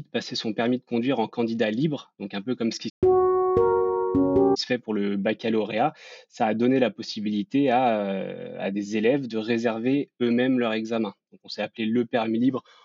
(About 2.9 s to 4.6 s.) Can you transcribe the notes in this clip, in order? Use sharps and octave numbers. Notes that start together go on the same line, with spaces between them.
F#4
A#4
C#4
G4